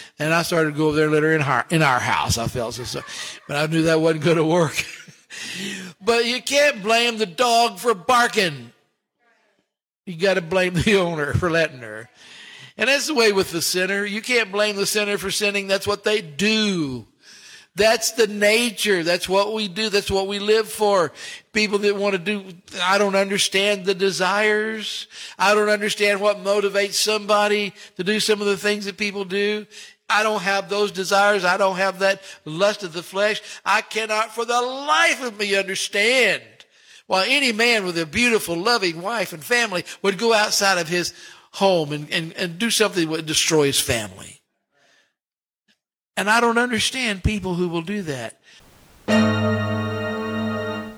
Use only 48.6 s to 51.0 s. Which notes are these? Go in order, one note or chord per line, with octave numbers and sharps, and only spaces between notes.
G#2 A3 D#5 F6 A#6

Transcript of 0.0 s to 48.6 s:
And I started to go over there and let her in our, in our house. I felt so, so, but I knew that wasn't going to work. but you can't blame the dog for barking. You got to blame the owner for letting her. And that's the way with the sinner. You can't blame the sinner for sinning. That's what they do. That's the nature. That's what we do. That's what we live for. People that want to do, I don't understand the desires. I don't understand what motivates somebody to do some of the things that people do. I don't have those desires. I don't have that lust of the flesh. I cannot for the life of me understand why any man with a beautiful, loving wife and family would go outside of his home and, and, and do something that would destroy his family. And I don't understand people who will do that.